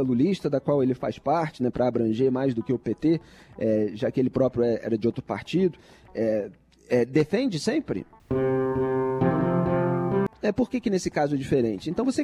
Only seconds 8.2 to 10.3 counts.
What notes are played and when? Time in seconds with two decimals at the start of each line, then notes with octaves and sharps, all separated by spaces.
8.31 C3
8.75 C3
9.21 C3 F3
9.31 D#3
9.41 F3
9.66 C3 F3
10.11 G3